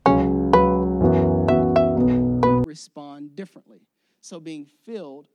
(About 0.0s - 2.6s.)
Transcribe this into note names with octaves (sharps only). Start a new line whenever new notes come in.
C#2 C#3 F#3 C#4
C#2 C#3 F#3 B4
F#2 E3 B3 F#4
F#2 E3 B3 F#4 E5
E5
B1 B2 B3
B2 B3 B4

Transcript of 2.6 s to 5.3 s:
respond differently. So, being filled